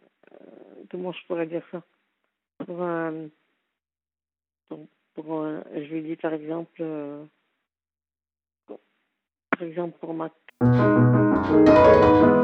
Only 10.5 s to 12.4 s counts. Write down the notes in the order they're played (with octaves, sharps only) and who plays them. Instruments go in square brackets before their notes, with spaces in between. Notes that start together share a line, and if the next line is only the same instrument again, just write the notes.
[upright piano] B2
G#3 D#4
B2
G#3 D#4
F#2
D#3 A3 D#4 G#4
[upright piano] F#2 [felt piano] D#5
[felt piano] B4
[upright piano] D#3 A3 D#4 G#4 [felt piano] C#5
[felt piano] D#5
[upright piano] G#2 [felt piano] B4
[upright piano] E3 G#3 B3 E4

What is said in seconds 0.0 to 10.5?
euh, comment je pourrais dire ça? Pour, un- pour, pour un- je lui dis par exemple, euh, par exemple pour ma